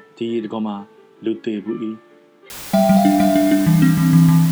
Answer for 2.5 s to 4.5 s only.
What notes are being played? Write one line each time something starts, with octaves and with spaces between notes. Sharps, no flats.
G3 E5 G5
G3
F5
D4
G3 E5
D4
D4
E3
C4
E3
E3
E3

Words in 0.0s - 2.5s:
ဒီရေတကောမှာလူသေးဘူးဤ